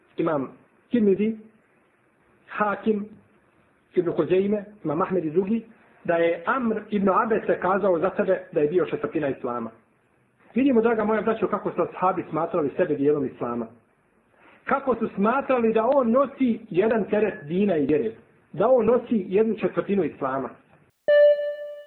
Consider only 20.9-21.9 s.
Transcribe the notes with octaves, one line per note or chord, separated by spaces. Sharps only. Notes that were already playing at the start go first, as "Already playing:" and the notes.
D5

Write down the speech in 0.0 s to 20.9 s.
imam Kirmizi, Hakim ibn Huzeyme, imam Ahmed i drugi, da je Amr ibn Abese kazao za sebe da je bio šestopina Islama. Vidimo, draga moja braćo, kako su ashabi smatrali sebe dijelom Islama. Kako su smatrali da on nosi jedan teret dina i vjere. Da on nosi jednu četvrtinu Islama.